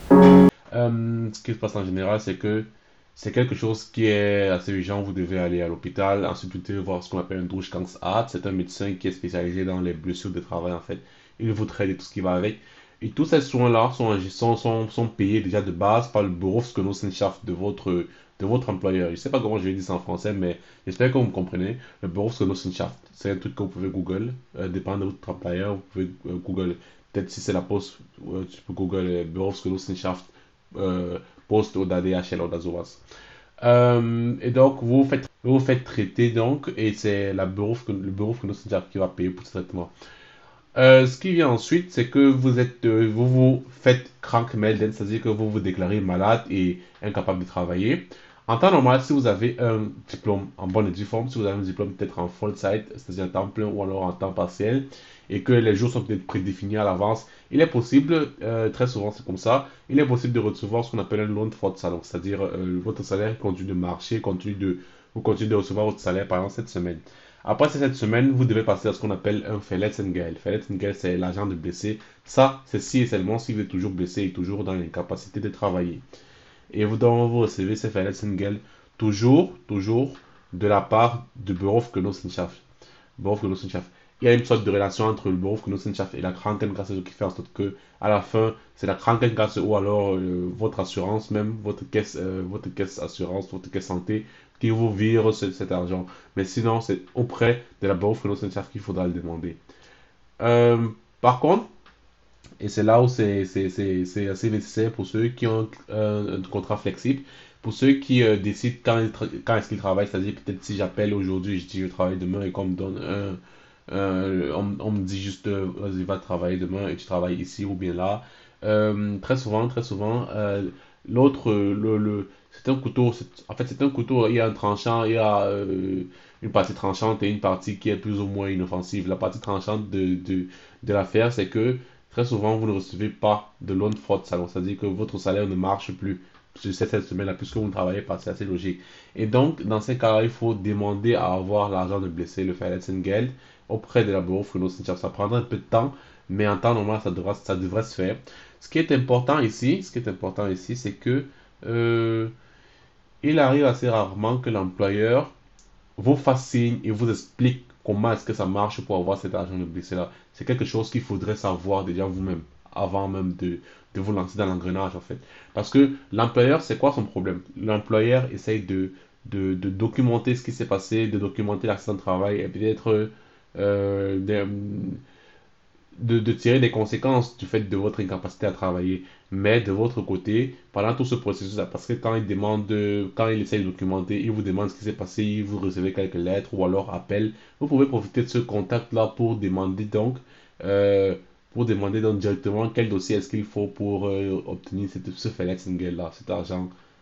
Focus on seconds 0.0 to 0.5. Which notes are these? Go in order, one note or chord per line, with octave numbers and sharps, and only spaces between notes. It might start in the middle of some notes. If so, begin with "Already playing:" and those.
C#3 F#3 C#4 G#4